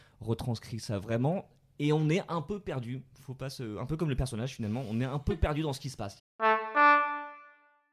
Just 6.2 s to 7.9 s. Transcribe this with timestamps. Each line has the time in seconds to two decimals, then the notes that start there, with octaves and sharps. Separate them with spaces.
6.42 A3
6.76 D4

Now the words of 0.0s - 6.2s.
retranscrit ça vraiment. Et on est un peu perdu. Faut pas se... Un peu comme le personnage finalement. On est un peu perdu dans ce qui se passe.